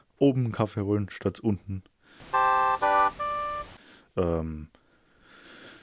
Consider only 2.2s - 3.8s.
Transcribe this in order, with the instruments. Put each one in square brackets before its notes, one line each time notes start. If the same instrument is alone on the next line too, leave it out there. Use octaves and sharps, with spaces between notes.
[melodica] G4 C5 A5
D4 G4 B4 D5
D5